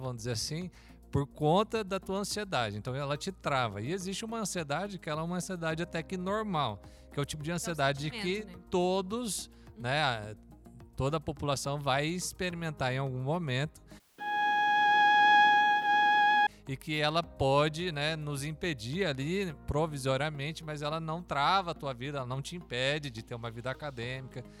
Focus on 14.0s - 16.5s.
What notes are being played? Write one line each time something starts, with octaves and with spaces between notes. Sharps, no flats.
G#5
G#5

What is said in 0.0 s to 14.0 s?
Vamos dizer assim, por conta da tua ansiedade. Então ela te trava. E existe uma ansiedade que ela é uma ansiedade até que normal, que é o tipo de ansiedade que sentimento, né? todos, né, toda a população vai experimentar em algum momento